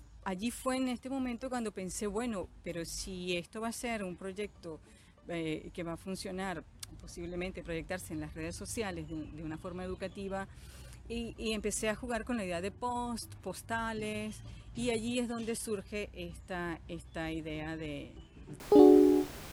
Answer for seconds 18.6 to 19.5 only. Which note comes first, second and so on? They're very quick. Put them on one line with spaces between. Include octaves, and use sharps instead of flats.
G#4 D4 F#4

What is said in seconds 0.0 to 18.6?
allí fue en este momento cuando pensé, bueno, pero si esto va a ser un proyecto eh, que va a funcionar, posiblemente proyectarse en las redes sociales de, una forma educativa, y, empecé a jugar con la idea de post, postales, y allí es donde surge esta, esta idea de,